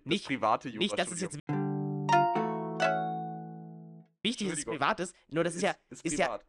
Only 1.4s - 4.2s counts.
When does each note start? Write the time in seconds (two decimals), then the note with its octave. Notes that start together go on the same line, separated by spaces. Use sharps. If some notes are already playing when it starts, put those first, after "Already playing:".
1.49 D3 G3
2.09 F4 A#5
2.35 E3 A3 F#4
2.80 C#4 E5 F#5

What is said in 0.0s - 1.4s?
das nicht- private Nicht, dass es jetzt Jurastudium.